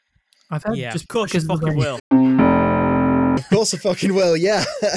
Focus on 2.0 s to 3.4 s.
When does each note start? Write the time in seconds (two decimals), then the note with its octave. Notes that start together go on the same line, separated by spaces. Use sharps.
2.11 C3
2.39 F1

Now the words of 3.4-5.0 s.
of course I fucking will yeah